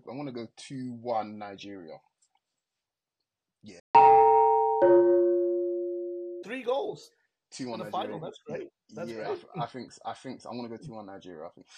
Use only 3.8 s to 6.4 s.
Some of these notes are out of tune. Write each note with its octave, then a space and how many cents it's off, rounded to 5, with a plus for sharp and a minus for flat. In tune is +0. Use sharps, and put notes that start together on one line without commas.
A4 +0 G5 +25 A#5 +0
F4 +5 C#5 +0